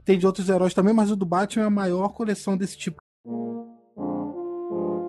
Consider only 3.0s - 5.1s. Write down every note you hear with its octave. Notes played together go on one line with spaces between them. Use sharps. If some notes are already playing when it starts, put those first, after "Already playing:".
A#2 G#3 A#3
F2 D3 F3 G#3 D4
F4
G2 F3 G#3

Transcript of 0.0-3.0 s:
Tem de outros heróis também, mas o do Batman é a maior coleção desse tipo